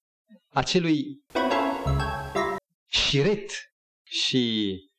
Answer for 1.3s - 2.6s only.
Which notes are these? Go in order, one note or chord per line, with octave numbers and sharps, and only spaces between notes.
B3 C4 E4 F#4 B4 C#5
C#4 E4 F4 A4 A#4 C#5
C#2 E5
A4 C#5 G5 G#5 G#6
G3 F4 E5 A#5 B5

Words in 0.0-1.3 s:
acelui